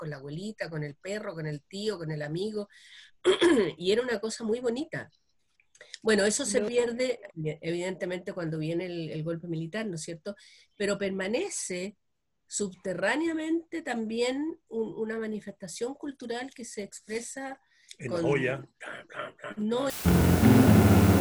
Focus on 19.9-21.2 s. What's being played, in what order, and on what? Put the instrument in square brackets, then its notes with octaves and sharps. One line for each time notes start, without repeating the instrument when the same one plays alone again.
[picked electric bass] C2 F2
A2 C3
F2 G#2